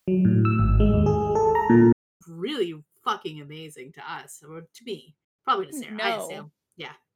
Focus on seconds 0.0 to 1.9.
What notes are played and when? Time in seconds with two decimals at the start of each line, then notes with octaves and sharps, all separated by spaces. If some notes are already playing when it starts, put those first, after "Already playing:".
0.08 F#3
0.25 A2
0.45 E6
0.59 G#1
0.80 G#3
0.93 D#2
1.06 G#4
1.35 A4
1.55 A#5
1.70 A#2